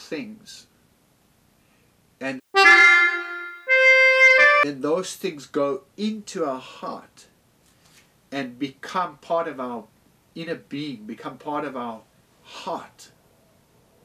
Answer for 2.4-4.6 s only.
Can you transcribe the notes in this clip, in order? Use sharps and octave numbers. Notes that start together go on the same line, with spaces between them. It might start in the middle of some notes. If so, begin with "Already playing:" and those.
G4
F4
C5
D5